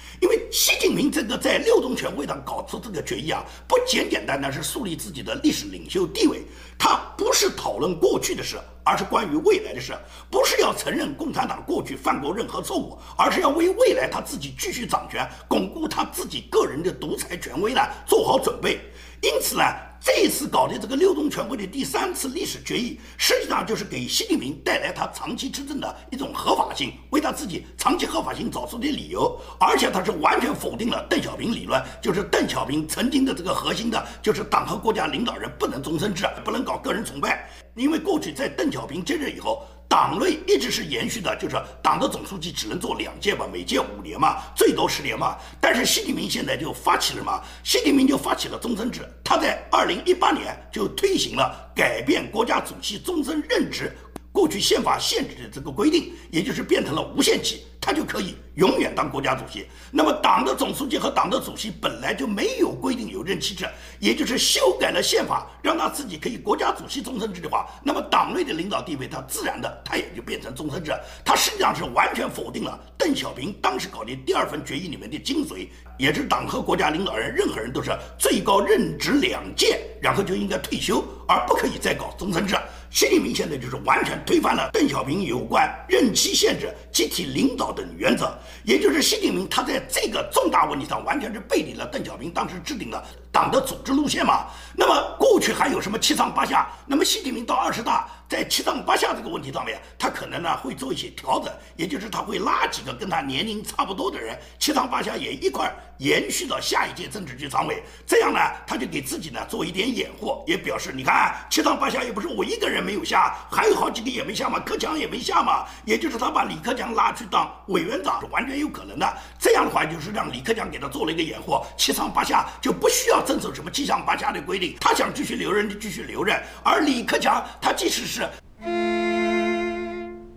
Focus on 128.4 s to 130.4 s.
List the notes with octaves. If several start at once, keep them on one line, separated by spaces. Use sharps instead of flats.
A3 F4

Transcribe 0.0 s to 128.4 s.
因为习近平这个在六中全会上搞出这个决议啊，不简简单单是树立自己的历史领袖地位，他不是讨论过去的事，而是关于未来的事，不是要承认共产党过去犯过任何错误，而是要为未来他自己继续掌权、巩固他自己个人的独裁权威呢做好准备。因此呢。这一次搞的这个六中全会的第三次历史决议，实际上就是给习近平带来他长期执政的一种合法性，为他自己长期合法性找出的理由。而且他是完全否定了邓小平理论，就是邓小平曾经的这个核心的，就是党和国家领导人不能终身制，不能搞个人崇拜。因为过去在邓小平接任以后。党内一直是延续的，就是党的总书记只能做两届吧，每届五年嘛，最多十年嘛。但是习近平现在就发起了嘛，习近平就发起了终身制。他在二零一八年就推行了改变国家主席终身任职，过去宪法限制的这个规定，也就是变成了无限期。他就可以永远当国家主席。那么，党的总书记和党的主席本来就没有规定有任期制，也就是修改了宪法，让他自己可以国家主席终身制的话，那么党内的领导地位，他自然的他也就变成终身制。他实际上是完全否定了邓小平当时搞的第二份决议里面的精髓，也是党和国家领导人任何人都是最高任职两届，然后就应该退休，而不可以再搞终身制。习近平现在就是完全推翻了邓小平有关任期限制、集体领导等原则，也就是习近平他在这个重大问题上完全是背离了邓小平当时制定的党的组织路线嘛。那么过去还有什么七上八下？那么习近平到二十大。在七上八下这个问题上面，他可能呢会做一些调整，也就是他会拉几个跟他年龄差不多的人，七上八下也一块延续到下一届政治局常委，这样呢他就给自己呢做一点掩护，也表示你看七上八下又不是我一个人没有下，还有好几个也没下嘛，克强也没下嘛，也就是他把李克强拉去当委员长是完全有可能的，这样的话就是让李克强给他做了一个掩护，七上八下就不需要遵守什么七上八下的规定，他想继续留任就继续留任，而李克强他即使是。